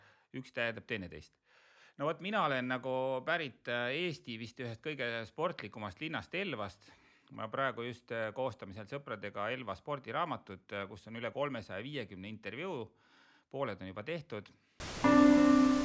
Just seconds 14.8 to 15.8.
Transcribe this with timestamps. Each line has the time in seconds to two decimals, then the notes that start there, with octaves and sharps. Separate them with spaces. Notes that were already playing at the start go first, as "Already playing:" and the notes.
15.04 C4 D4
15.37 C4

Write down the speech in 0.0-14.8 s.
üks tähendab teineteist. no vot, mina olen nagu pärit äh, Eesti vist ühest kõige sportlikumast linnast Elvast. ma praegu just äh, koostame seal sõpradega Elva spordiraamatut, kus on üle kolmesaja viiekümne intervjuu. Pooled on juba tehtud